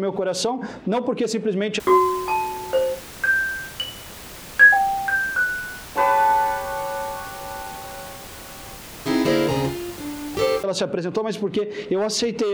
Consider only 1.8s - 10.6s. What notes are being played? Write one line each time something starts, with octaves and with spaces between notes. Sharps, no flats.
F#4
A5
C5
G6
F#7
G#6
G5
G6
F#6
G4 B4 C#5 A5
B3 C4 D#4 E4 G#4
D3 A#3 E4 G#4 A#4 C5
D2 C#3 C4 G#4 A#5
F4
D4
G4 A4 C5